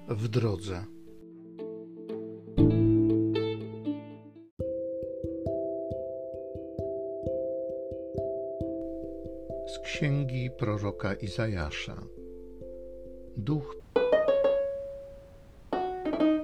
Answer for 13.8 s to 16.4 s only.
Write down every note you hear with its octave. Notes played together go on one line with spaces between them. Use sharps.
B4
D#5
C#5
C#5
F#4
D#4
E4
D#4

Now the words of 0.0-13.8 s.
w drodze. Z księgi proroka Izajasza. Duch